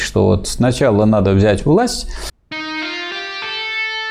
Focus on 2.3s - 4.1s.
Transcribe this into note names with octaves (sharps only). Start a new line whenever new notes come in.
D#4
F4
G4
A4